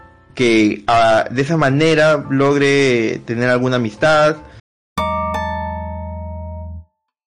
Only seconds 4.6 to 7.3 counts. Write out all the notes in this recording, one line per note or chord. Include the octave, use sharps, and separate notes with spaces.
E2 F#3 G#3 D#5 A#5 D6 C#7
A5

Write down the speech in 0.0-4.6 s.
que ah, de esa manera logre tener alguna amistad,